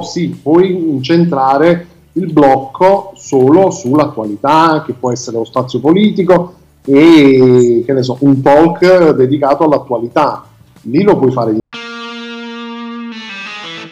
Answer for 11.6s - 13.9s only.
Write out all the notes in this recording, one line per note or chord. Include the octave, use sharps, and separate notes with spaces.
A#3
A3
G3
G#3
E3
A3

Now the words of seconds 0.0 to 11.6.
sì, puoi incentrare il blocco solo sull'attualità, che può essere lo spazio politico e che ne so, un talk dedicato all'attualità. Lì lo puoi fare di